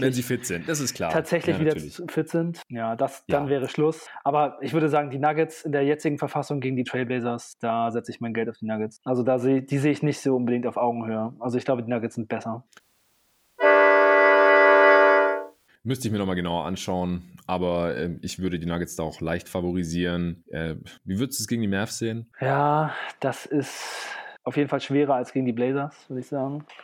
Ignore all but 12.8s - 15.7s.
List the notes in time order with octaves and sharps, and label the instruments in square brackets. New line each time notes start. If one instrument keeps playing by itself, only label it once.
[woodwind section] D4 E4 G4 A#4 B4 C#5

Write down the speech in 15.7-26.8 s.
Müsste Müsste ich mir nochmal genauer anschauen, aber äh, ich würde die Nuggets da auch leicht favorisieren. Äh, wie würdest du es gegen die Mavs sehen? Ja, das ist auf jeden Fall schwerer als gegen die Blazers, würde ich sagen.